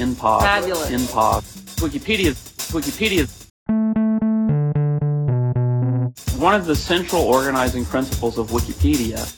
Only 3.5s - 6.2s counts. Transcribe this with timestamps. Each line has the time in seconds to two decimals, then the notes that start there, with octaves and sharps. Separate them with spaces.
3.69 A3
3.96 A3
4.22 A3
4.49 D3
4.75 D3
5.01 D3
5.28 B2
5.55 B2
5.82 C4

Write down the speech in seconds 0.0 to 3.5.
In pause. Fabulous. In pause. Wikipedia. Wikipedia.